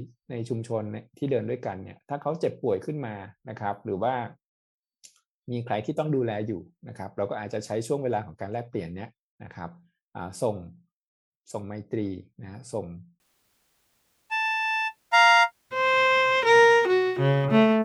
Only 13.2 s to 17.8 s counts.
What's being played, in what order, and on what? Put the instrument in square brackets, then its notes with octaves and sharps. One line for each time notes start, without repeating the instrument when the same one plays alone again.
[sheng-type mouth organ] A5
F5 A#5
[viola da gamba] C5
A#4
F#4
C#3
A3